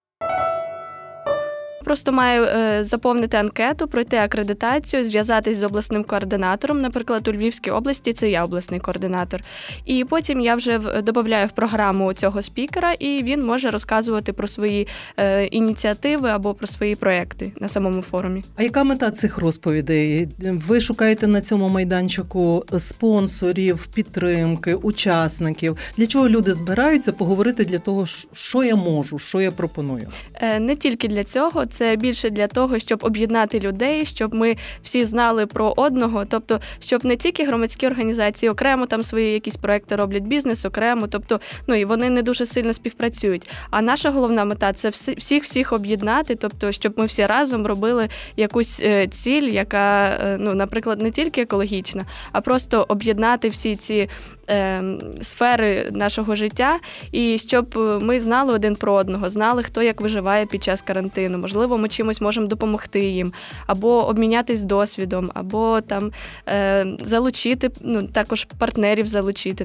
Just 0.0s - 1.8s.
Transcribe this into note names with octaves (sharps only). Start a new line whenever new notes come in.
E5
F#5
E5
D5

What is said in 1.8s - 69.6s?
просто має е, заповнити анкету, пройти акредитацію, зв'язатись з обласним координатором. Наприклад, у Львівській області це я обласний координатор. І потім я вже додаю в програму цього спікера, і він може розказувати про свої е, ініціативи або про свої проекти на самому форумі. А яка мета цих розповідей? Ви шукаєте на цьому майданчику спонсорів, підтримки, учасників? Років. Для чого люди збираються поговорити для того, що я можу, що я пропоную? Е, не тільки для цього, це більше для того, щоб об'єднати людей, щоб ми всі знали про одного, тобто, щоб не тільки громадські організації окремо там свої якісь проекти роблять бізнес, окремо, тобто ну і вони не дуже сильно співпрацюють. А наша головна мета це всіх всіх об'єднати, тобто, щоб ми всі разом робили якусь е, ціль, яка е, ну, наприклад, не тільки екологічна, а просто об'єднати всі ці сфери сфери нашого життя, і щоб ми знали один про одного, знали, хто як виживає під час карантину. Можливо, ми чимось можемо допомогти їм, або обмінятись досвідом, або там е, залучити, ну також партнерів залучити,